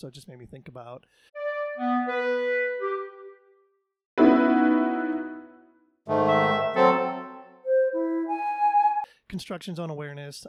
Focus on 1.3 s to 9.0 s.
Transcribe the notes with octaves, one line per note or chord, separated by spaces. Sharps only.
D5
B3
B4
G4
B3 C#4 D#4 E4 F#4 B4
G#2 D#3 A3
E5
F#3 C4 A4
C5
E4
G#5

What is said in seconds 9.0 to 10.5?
construction zone awareness.